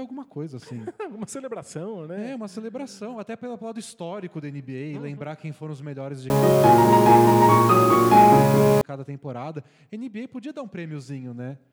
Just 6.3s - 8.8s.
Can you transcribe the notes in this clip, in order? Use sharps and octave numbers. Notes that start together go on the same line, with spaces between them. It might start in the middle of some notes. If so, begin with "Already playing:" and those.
Already playing: C#3 G#3
F#3 D#5
A#2 G#5
A#5
G#3
A#5
A#2 G#5
G#3 A#5
A#5
A#2 C#6
F#3 D#6
A#2 C#6
G#3 G#5
C#3
G#3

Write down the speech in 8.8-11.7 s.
cada temporada. NBA podia dar um prêmiozinho, né?